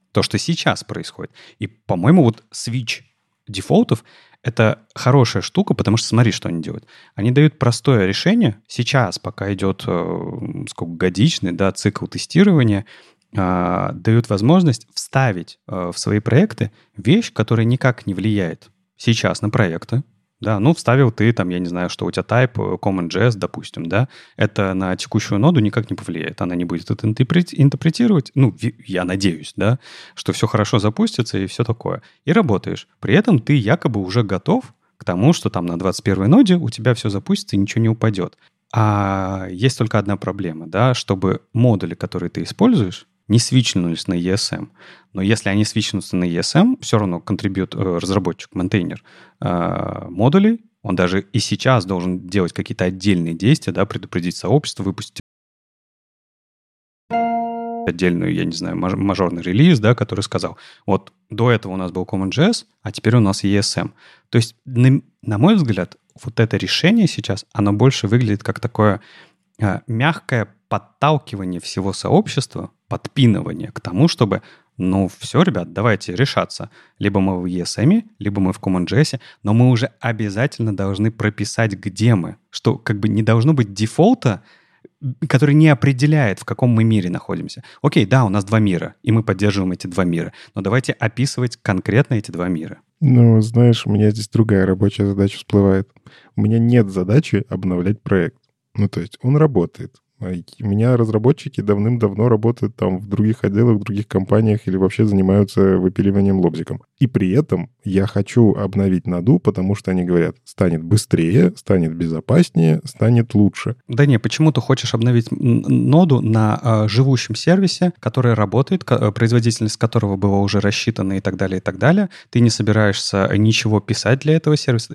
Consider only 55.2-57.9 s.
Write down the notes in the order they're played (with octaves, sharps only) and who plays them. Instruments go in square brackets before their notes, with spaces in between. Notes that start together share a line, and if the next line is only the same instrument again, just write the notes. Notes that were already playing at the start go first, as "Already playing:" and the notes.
[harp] A#3 F5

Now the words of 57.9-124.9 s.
отдельную, я не знаю, мажорный релиз, да, который сказал, вот до этого у нас был CommonJS, а теперь у нас ESM. То есть, на, на мой взгляд, вот это решение сейчас, оно больше выглядит как такое э, мягкое подталкивание всего сообщества, подпинывание к тому, чтобы ну, все, ребят, давайте решаться. Либо мы в ESM, либо мы в CommonJS, но мы уже обязательно должны прописать, где мы. Что как бы не должно быть дефолта, который не определяет, в каком мы мире находимся. Окей, да, у нас два мира, и мы поддерживаем эти два мира, но давайте описывать конкретно эти два мира. Ну, знаешь, у меня здесь другая рабочая задача всплывает. У меня нет задачи обновлять проект. Ну, то есть он работает У меня разработчики давным-давно работают там в других отделах, в других компаниях или вообще занимаются выпиливанием лобзиком. И при этом я хочу обновить наду, потому что они говорят, станет быстрее, станет безопаснее, станет лучше. Да не, почему ты хочешь обновить ноду на э, живущем сервисе, который работает, производительность которого была уже рассчитана и так далее, и так далее. Ты не собираешься ничего писать для этого сервиса.